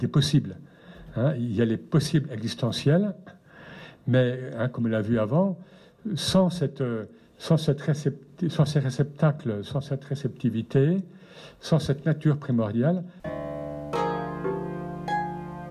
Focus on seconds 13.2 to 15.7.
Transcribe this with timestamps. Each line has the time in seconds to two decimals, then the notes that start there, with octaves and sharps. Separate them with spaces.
13.24 D2 D#5
13.93 F3 F#3 G#4 A#4
14.44 D#4 G4 B4
15.08 F#5 G#5